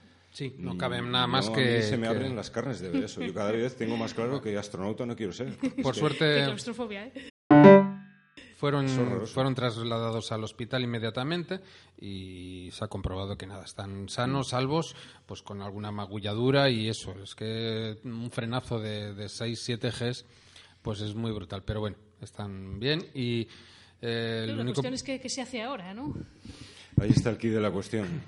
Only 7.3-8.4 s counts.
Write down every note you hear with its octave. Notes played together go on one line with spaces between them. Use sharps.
D3
G3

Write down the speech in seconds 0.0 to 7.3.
Sí, no cabe nada más No, que... A mí se me que- abren las carnes de ver eso. Yo cada vez tengo más claro que astronauta no quiero ser. Por Qué suerte claustrofobia, ¿eh?